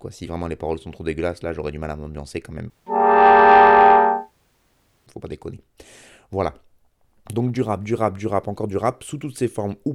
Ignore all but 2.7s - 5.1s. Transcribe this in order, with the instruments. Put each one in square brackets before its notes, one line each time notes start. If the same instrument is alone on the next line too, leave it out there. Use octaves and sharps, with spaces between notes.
[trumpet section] G3 A#3 G#4 G5 A5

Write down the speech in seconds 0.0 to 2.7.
Quoi. Si vraiment les paroles sont trop dégueulasses, là j'aurais du mal à m'ambiancer quand même,